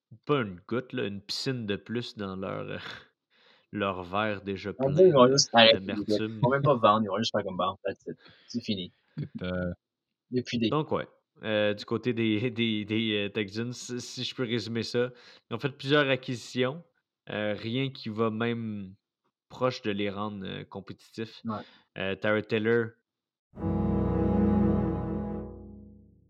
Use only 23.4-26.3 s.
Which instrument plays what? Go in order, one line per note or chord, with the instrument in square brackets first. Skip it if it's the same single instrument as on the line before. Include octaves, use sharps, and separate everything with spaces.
[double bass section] B1 F#2 E3 G#3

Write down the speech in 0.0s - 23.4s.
pas une goutte, là, une piscine de plus dans leur, euh, leur verre déjà on plein ils vont juste. Ils vont même pas vendre, ils vont juste faire comme it. C'est fini. Euh, des. Donc, ouais. euh, du côté des, des, des euh, Texans, si je peux résumer ça, ils ont fait plusieurs acquisitions. euh, rien qui va même proche de les rendre euh, compétitifs. Ouais. Euh, Taylor,